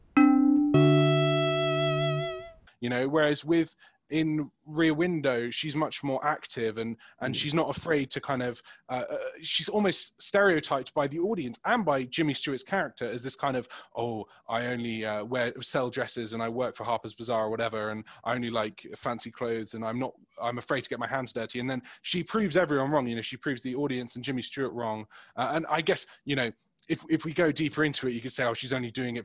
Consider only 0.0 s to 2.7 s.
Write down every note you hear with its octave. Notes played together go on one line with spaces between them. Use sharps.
C4 D4
D3 F#4 E5